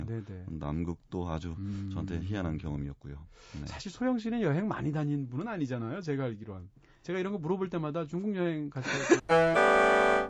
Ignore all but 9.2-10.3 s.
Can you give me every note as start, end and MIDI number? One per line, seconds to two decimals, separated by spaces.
9.30 9.54 52
9.55 10.23 55
9.55 10.23 57
9.55 10.23 59
9.55 10.23 61
9.55 10.23 74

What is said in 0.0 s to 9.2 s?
네네. 네. 남극도 아주 음. 저한테 희한한 경험이었고요. 네. 사실 소영 씨는 여행 많이 다닌 분은 아니잖아요. 제가 알기로는. 제가 이런 거 물어볼 때마다 중국 여행 갔다